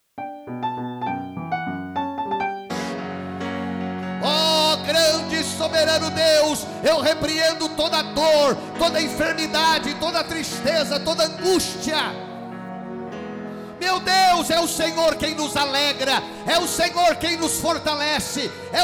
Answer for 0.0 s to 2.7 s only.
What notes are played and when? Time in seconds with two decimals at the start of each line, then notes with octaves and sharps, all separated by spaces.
0.18 D4 G5
0.47 B2
0.63 A5
0.77 B2
1.01 A5
1.06 F#2 G5
1.37 E3
1.52 F#5
1.66 F#2
1.96 C#4 A5
2.18 A5
2.25 G3
2.31 A5
2.40 G5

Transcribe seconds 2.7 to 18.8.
Ó oh, grande e soberano Deus, eu repreendo toda dor, toda enfermidade, toda tristeza, toda angústia. Meu Deus, é o Senhor quem nos alegra, é o Senhor quem nos fortalece, é